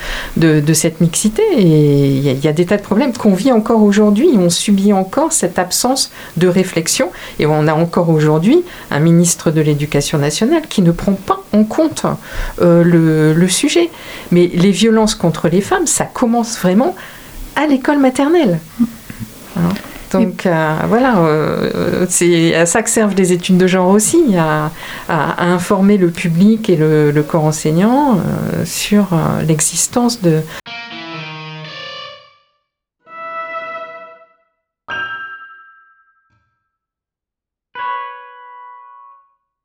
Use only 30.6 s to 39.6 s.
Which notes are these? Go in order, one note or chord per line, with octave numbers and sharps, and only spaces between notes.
A#3
E3
D#3
C#5 D5
B4 E5
E6 G6 F7
B4 C#5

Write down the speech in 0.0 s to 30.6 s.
de, de- cette mixité. Et il y, a- des tas de problèmes qu'on vit encore aujourd'hui. On subit encore cette absence de réflexion. Et on a encore aujourd'hui un ministre de l'Éducation nationale qui ne prend pas en compte euh, le sujet. Mais les violences contre les femmes, ça commence vraiment à l'école maternelle. Hein. Donc euh, voilà, euh, c'est à ça que servent les études de genre aussi, à, à- à informer le public et le, le corps enseignant euh, sur euh, l'existence de,